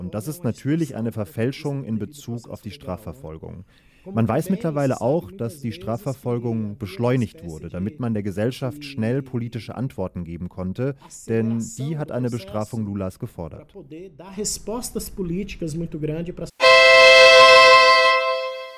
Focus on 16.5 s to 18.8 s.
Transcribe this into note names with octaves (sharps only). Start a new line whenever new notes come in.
C5 E5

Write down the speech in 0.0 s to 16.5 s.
Und das ist natürlich eine Verfälschung in Bezug auf die Strafverfolgung. Man weiß mittlerweile auch, dass die Strafverfolgung beschleunigt wurde, damit man der Gesellschaft schnell politische Antworten geben konnte, denn die hat eine Bestrafung Lulas gefordert.